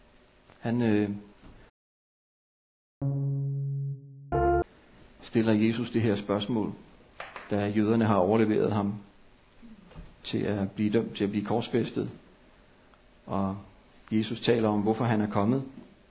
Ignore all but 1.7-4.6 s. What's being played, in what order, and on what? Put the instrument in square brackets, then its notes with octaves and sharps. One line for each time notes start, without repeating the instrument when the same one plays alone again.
[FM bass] C#3
[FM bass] C#2 [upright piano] F4 A4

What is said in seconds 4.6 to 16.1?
stiller Jesus det her spørgsmål, da jøderne har overleveret ham til at blive dømt til at blive korsfæstet. Og Jesus taler om, hvorfor han er kommet.